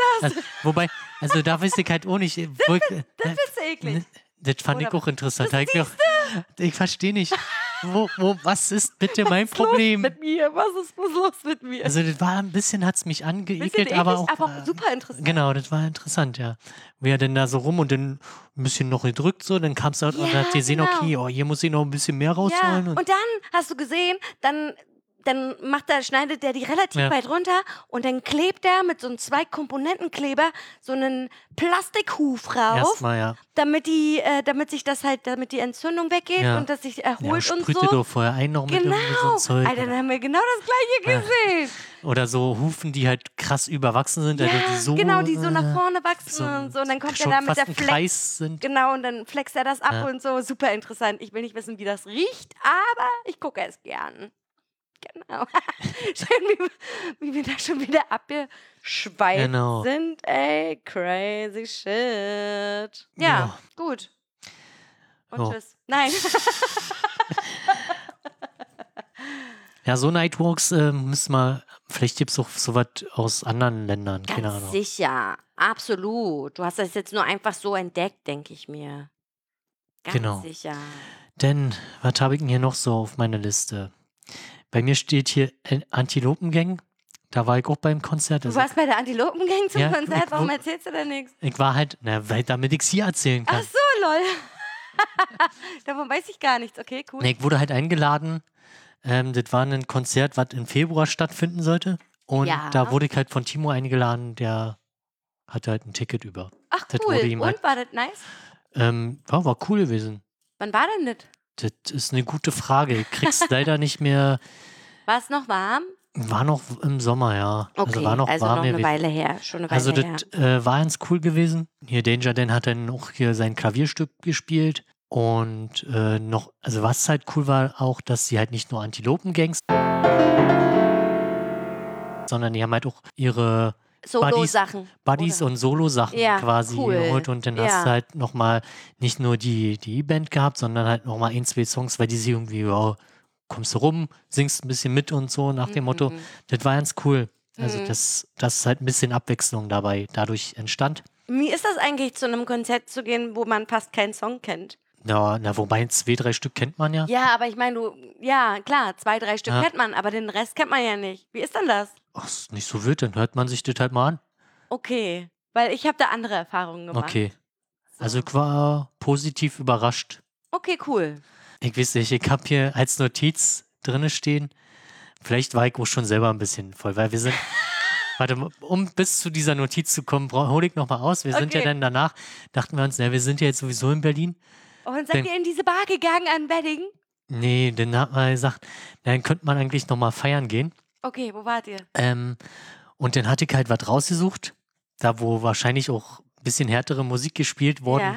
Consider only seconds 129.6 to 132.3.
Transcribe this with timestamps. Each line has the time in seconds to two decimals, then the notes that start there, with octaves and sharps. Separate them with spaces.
129.69 F2 C3 F3 A3 A4
130.03 F2 C3 F3 A3 F4
130.11 E4
130.19 D#4
130.26 E4
130.37 C#2 C#3 F#3 A3 E4
130.49 F4
130.60 E4
130.72 C#3 F#3 A3 E4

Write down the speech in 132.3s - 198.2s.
sondern die haben halt auch ihre, Solo-Sachen. Buddies oder? und Solo-Sachen Ja, quasi cool. geholt und dann Ja. hast du halt nochmal nicht nur die, die E-Band gehabt, sondern halt nochmal ein, zwei Songs, weil die sie irgendwie, ja, kommst du rum, singst ein bisschen mit und so nach dem Motto. Mhm. Das war ganz cool. Also Mhm. das, das ist halt ein bisschen Abwechslung dabei dadurch entstand. Wie ist das eigentlich, zu einem Konzert zu gehen, wo man fast keinen Song kennt? Ja, na, wobei zwei, drei Stück kennt man ja. Ja, aber ich meine, du, ja, klar, zwei, drei Stück Ja. kennt man, aber den Rest kennt man ja nicht. Wie ist denn das? Ach, ist nicht so wild, dann hört man sich das halt mal an. Okay, weil ich habe da andere Erfahrungen gemacht. Okay. So. Also ich war positiv überrascht. Okay, cool. Ich weiß nicht, ich habe hier als Notiz drinne stehen. Vielleicht war ich auch schon selber ein bisschen voll, weil wir sind. Warte, um bis zu dieser Notiz zu kommen, bra- hol ich nochmal aus. Wir sind ja Okay. dann danach, dachten wir uns, na, wir sind ja jetzt sowieso in Berlin. Oh, Und seid Den- ihr in diese Bar gegangen an Wedding? Nee, dann hat man gesagt, dann könnte man eigentlich nochmal feiern gehen. Okay, wo wart ihr? Ähm, und dann hatte ich halt was rausgesucht, da wo wahrscheinlich auch bisschen härtere Musik gespielt worden Ja.